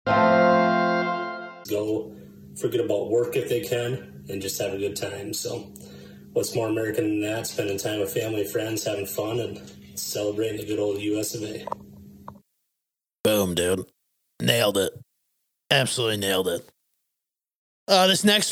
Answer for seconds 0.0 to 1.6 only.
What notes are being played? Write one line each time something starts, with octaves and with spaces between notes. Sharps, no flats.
F3 A3 C4 C5 F5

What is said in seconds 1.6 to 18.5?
go, forget about work if they can, and just have a good time. So, what's more American than that? Spending time with family, friends, having fun, and celebrating the good old US of A. Boom, dude. Nailed it. Absolutely nailed it. Uh, this next